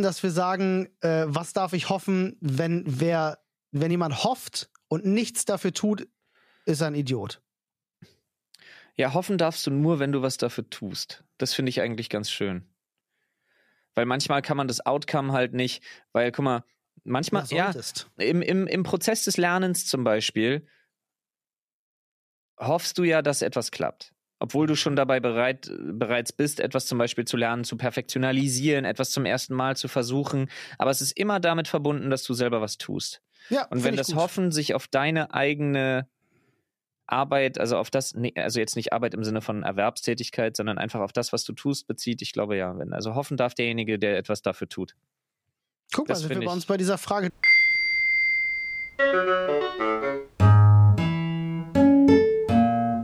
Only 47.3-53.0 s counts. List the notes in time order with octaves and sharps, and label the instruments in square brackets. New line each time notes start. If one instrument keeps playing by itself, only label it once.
[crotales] C7
[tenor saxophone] C#4
F#3
F#3
D3
F#4
A2
C#3
[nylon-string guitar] G#2
E3
C#4
A4
A#2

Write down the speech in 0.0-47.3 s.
dass wir sagen, äh, was darf ich hoffen, wenn wer, wenn jemand hofft und nichts dafür tut, ist er ein Idiot. Ja, hoffen darfst du nur, wenn du was dafür tust. Das finde ich eigentlich ganz schön. Weil manchmal kann man das Outcome halt nicht, weil, guck mal, manchmal, Ja, im, im, im Prozess des Lernens zum Beispiel, hoffst du ja, dass etwas klappt. Obwohl du schon dabei bereit, bereits bist, etwas zum Beispiel zu lernen, zu perfektionalisieren, etwas zum ersten Mal zu versuchen. Aber es ist immer damit verbunden, dass du selber was tust. Ja, Und wenn das gut. Hoffen sich auf deine eigene Arbeit, also auf das, also jetzt nicht Arbeit im Sinne von Erwerbstätigkeit, sondern einfach auf das, was du tust, bezieht, ich glaube ja, wenn, also hoffen darf derjenige, der etwas dafür tut. Guck mal, das sind wir bei uns bei dieser Frage